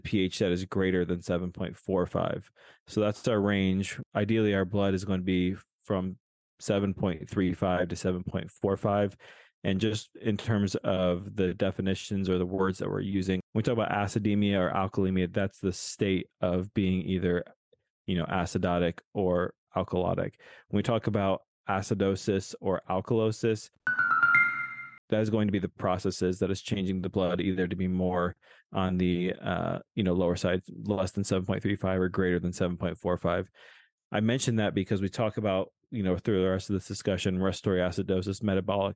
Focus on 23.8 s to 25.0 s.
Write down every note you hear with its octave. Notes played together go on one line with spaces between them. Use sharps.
F#6
F6
E6
F6
C7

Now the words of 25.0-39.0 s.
that is going to be the processes that is changing the blood either to be more on the uh, you know lower side, less than 7.35 or greater than 7.45. I mentioned that because we talk about you know through the rest of this discussion respiratory acidosis, metabolic